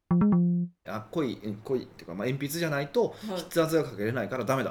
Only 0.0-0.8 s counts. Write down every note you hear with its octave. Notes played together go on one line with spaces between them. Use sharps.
F3
G#3
F3